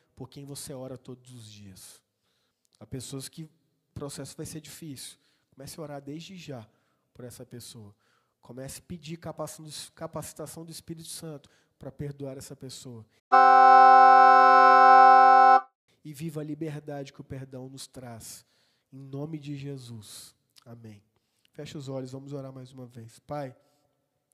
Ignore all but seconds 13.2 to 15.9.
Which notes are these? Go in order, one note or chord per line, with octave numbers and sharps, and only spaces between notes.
C4 G4 F#5 E6